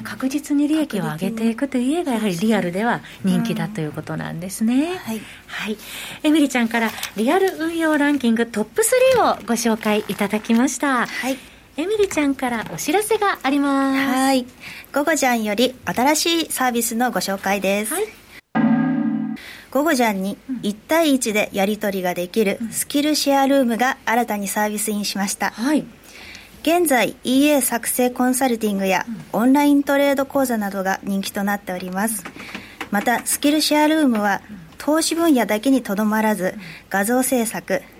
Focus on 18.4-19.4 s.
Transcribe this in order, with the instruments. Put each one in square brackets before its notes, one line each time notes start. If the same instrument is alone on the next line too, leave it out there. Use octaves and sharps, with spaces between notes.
[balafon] E3 A3 A#3 C4 D4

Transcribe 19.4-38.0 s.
ゴゴジャンに1対1でやり取りができるスキルシェアルームが新たにサービスインしました、はい、現在 EA 作成コンサルティングやオンライントレード講座などが人気となっております。またスキルシェアルームは投資分野だけにとどまらず画像制作